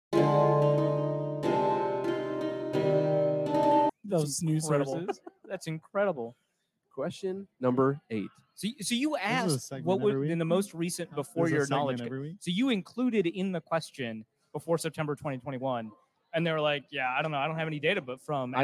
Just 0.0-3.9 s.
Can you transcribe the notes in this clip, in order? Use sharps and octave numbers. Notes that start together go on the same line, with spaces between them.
D3 F3 G#3 F4
D#4
D#4
C3 F3 G#3 D4
D#4 F4
D#4
C3 D#3 G3 D#4
D4
D#4
D4
D#4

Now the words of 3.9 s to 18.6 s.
those news Incredible. sources. That's incredible. Question number eight. So, you- so you asked what every would in the most recent before your knowledge. every week? So you included in the question before September 2021, and they were like, "Yeah, I don't know, I don't have any data, but from I